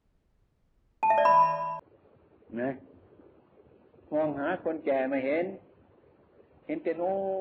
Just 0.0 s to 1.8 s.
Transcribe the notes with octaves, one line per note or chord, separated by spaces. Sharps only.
A5
E5
D5
B5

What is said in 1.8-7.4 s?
นะมองหาคนแก่ไม่เห็นเห็นแต่โน้